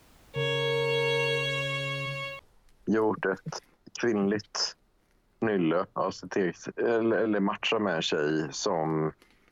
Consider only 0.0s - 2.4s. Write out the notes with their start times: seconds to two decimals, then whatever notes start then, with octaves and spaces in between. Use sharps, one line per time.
0.36 C#3 A#4 C#5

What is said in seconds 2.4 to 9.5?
gjort ett kvinnligt nylle av sitt eget, eller, eller matcha med en tjej som